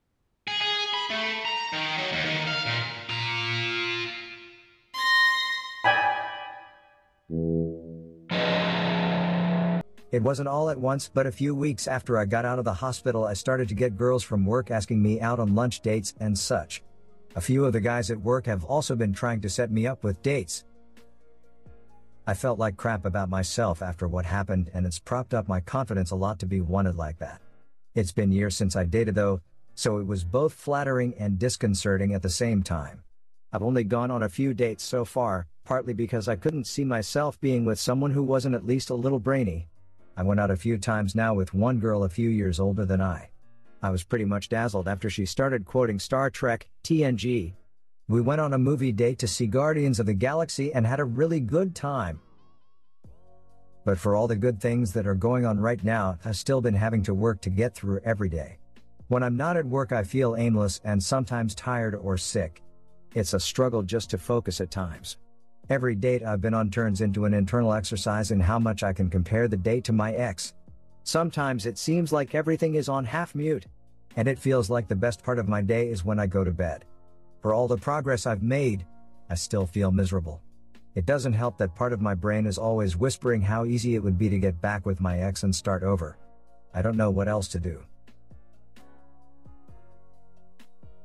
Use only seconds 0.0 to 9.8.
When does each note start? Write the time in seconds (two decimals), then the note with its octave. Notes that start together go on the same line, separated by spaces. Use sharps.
0.48 G#4
0.61 G#4
0.94 B5
1.10 A3
1.45 A#5
1.73 D#3
1.98 F#3
2.12 D#2
2.25 D#3
2.47 F5
2.66 A#2
3.10 F4 A#5
4.94 C6 A#6
5.84 D5 G5 G#5 B5
7.30 E2
8.31 F3 C#4 D#4 G#4 B4 D#5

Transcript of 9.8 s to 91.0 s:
It wasn't all at once, but a few weeks after I got out of the hospital, I started to get girls from work asking me out on lunch dates and such. A few of the guys at work have also been trying to set me up with dates. I felt like crap about myself after what happened and it's propped up my confidence a lot to be wanted like that. It's been years since I dated though, so it was both flattering and disconcerting at the same time. I've only gone on a few dates so far, partly because I couldn't see myself being with someone who wasn't at least a little brainy. I went out a few times now with one girl a few years older than I. I was pretty much dazzled after she started quoting Star Trek, TNG. We went on a movie date to see Guardians of the Galaxy and had a really good time. But for all the good things that are going on right now, I've still been having to work to get through every day. When I'm not at work, I feel aimless and sometimes tired or sick. It's a struggle just to focus at times. Every date I've been on turns into an internal exercise in how much I can compare the date to my ex. Sometimes it seems like everything is on half mute. And it feels like the best part of my day is when I go to bed. For all the progress I've made, I still feel miserable. It doesn't help that part of my brain is always whispering how easy it would be to get back with my ex and start over. I don't know what else to do.